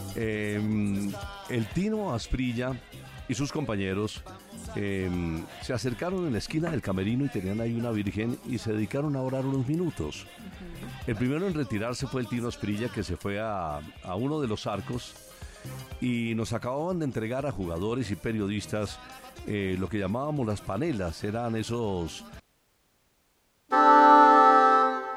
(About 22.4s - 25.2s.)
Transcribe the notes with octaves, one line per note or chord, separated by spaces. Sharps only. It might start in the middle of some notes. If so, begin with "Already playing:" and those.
C4 D4 G4 A4